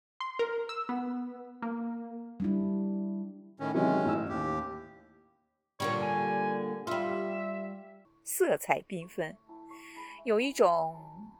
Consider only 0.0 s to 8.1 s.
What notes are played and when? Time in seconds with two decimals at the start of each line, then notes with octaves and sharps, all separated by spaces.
0.20 C6
0.39 A#4
0.69 E6
0.89 B3
1.62 A#3
2.40 G3 D4 E4
3.60 A2 D#3 C#4
3.74 C3 D#3 E3 F#3 G#3 C#4
4.05 A1 E6
4.29 D#2 G4
5.80 A#2 D3 G3 C#5
6.01 G#5
6.87 G3 F4 E5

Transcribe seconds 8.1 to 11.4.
色彩缤纷，有一种